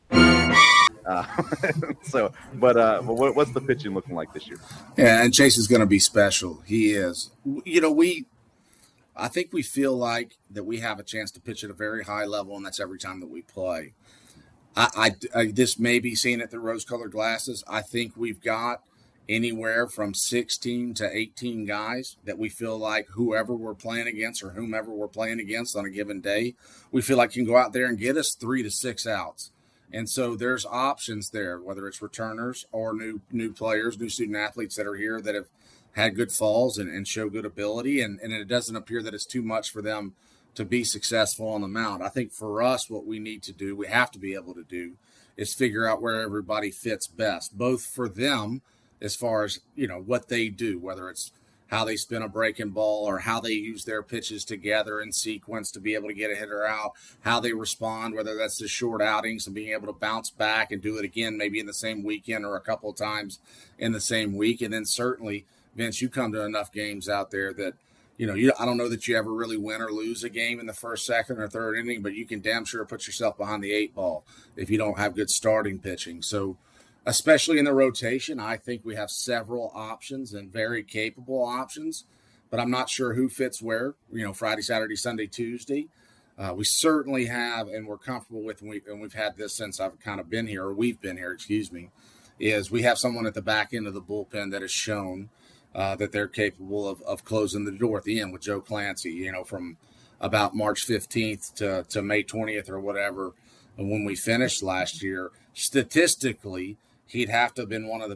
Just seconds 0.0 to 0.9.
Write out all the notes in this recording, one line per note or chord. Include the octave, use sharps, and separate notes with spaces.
E2 F3 F6 C#7
B5 C#6 D6 A#6 C#7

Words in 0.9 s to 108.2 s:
Uh, so, but uh, but what, what's the pitching looking like this year? Yeah, and Chase is going to be special. He is. You know, we I think we feel like that we have a chance to pitch at a very high level, and that's every time that we play. I, I, I this may be seen at the rose-colored glasses. I think we've got anywhere from 16 to 18 guys that we feel like whoever we're playing against or whomever we're playing against on a given day, we feel like can go out there and get us three to six outs. And so there's options there, whether it's returners or new new players, new student athletes that are here that have had good falls and, and show good ability. And, and it doesn't appear that it's too much for them to be successful on the mound. I think for us, what we need to do, we have to be able to do, is figure out where everybody fits best, both for them as far as you know what they do, whether it's how they spin a breaking ball or how they use their pitches together in sequence to be able to get a hitter out, how they respond, whether that's the short outings and being able to bounce back and do it again, maybe in the same weekend or a couple times in the same week. And then certainly, Vince, you come to enough games out there that you know, you I don't know that you ever really win or lose a game in the first, second, or third inning, but you can damn sure put yourself behind the eight ball if you don't have good starting pitching. So, especially in the rotation, I think we have several options and very capable options, but I'm not sure who fits where. You know, Friday, Saturday, Sunday, Tuesday. Uh, we certainly have, and we're comfortable with, and, we, and we've had this since I've kind of been here, or we've been here, excuse me, is we have someone at the back end of the bullpen that has shown– uh, that they're capable of, of closing the door at the end with Joe Clancy, you know, from about March 15th to, to May 20th or whatever. And when we finished last year, statistically, he'd have to have been one of the